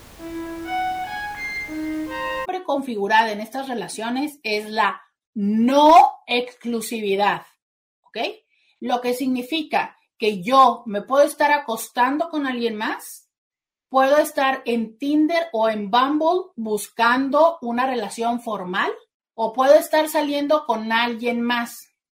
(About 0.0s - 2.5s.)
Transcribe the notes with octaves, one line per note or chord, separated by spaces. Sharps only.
E4
F#5
G#5
C7
D#4
C5 A#5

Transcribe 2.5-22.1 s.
preconfigurada en estas relaciones es la no exclusividad, ¿ok? Lo que significa que yo me puedo estar acostando con alguien más, puedo estar en Tinder o en Bumble buscando una relación formal o puedo estar saliendo con alguien más,